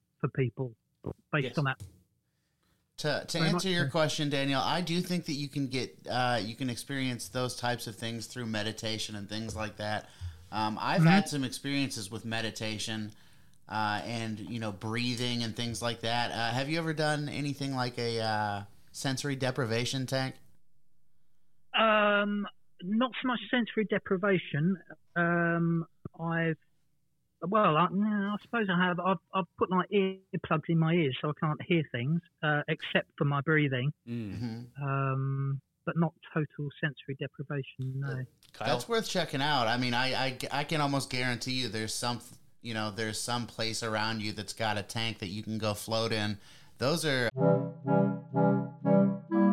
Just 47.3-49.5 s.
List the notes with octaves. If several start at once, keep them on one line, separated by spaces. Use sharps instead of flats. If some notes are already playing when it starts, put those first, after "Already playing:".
C3 E3 G3 C#4
C3 E3 G3 C#4
C3 E3 G3 C#4
C3 E3 G3 C#4
G3 A#3 E4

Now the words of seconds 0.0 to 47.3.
for people based yes. on that. To, to answer your question, Daniel, I do think that you can get uh, you can experience those types of things through meditation and things like that. Um, I've mm-hmm. had some experiences with meditation uh, and you know breathing and things like that. Uh, have you ever done anything like a uh, sensory deprivation tank? Um, not so much sensory deprivation. Um, I've well, I, I, suppose I have. I've, I've put like earplugs in my ears so I can't hear things uh, except for my breathing. Mm-hmm. Um, but not total sensory deprivation. No, Kyle? that's worth checking out. I mean, I, I I can almost guarantee you there's some you know there's some place around you that's got a tank that you can go float in. Those are